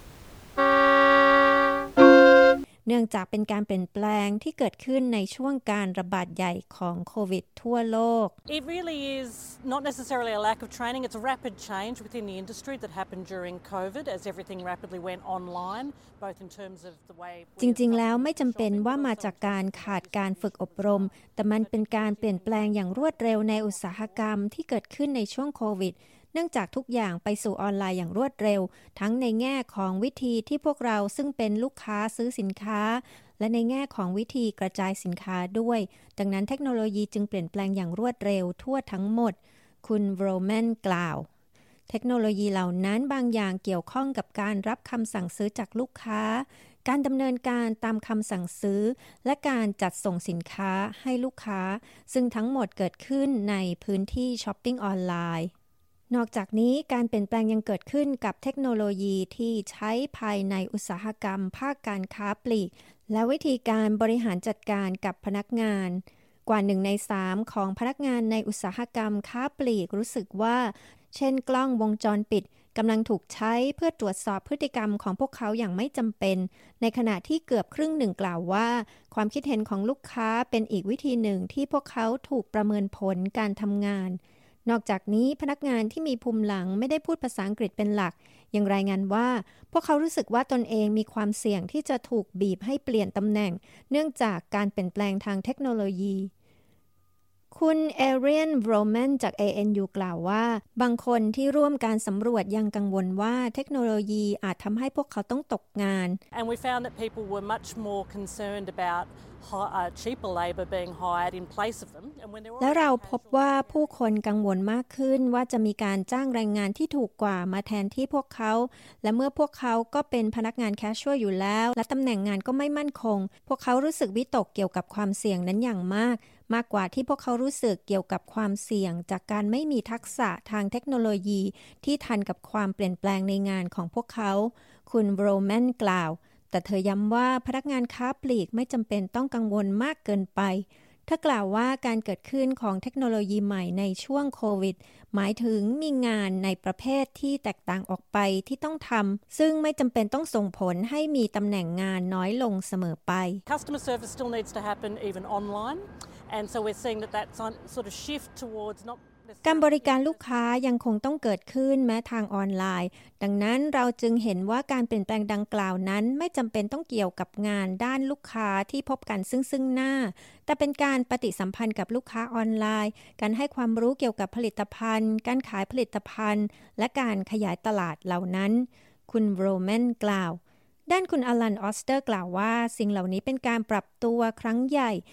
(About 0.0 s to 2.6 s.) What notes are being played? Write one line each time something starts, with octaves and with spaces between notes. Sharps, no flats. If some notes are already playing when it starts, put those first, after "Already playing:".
C#4 G4
C#4 F4 C5 F5 C#6